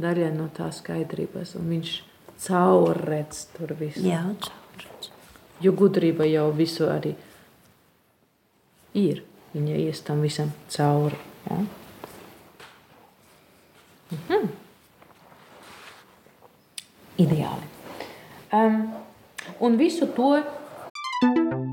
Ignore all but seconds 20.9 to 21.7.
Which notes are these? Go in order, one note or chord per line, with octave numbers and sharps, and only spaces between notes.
D6
C6
B5
B3 A5
E4
C3